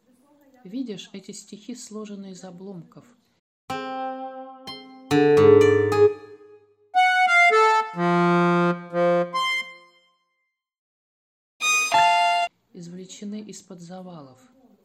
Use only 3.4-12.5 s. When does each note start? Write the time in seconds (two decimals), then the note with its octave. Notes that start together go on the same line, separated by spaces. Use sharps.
3.70 C4
4.67 C6
5.11 D3
5.37 G#2
5.61 D5
5.92 G#4
6.95 F#5
7.27 F5
7.52 A4
7.96 F3
8.93 F3
9.34 C6
11.62 D#6
11.94 F5 A5 A6